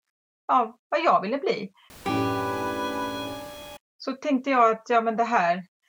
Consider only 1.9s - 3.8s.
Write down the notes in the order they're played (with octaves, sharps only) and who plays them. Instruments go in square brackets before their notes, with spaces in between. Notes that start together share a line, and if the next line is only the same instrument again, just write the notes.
[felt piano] F#2 A2 [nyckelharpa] D4 G#5 [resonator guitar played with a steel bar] G4 [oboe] B4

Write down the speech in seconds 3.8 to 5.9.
Så tänkte jag att ja, men det, här,